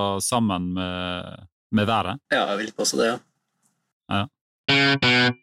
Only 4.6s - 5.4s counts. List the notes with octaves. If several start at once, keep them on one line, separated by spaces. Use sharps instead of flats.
C#3
B2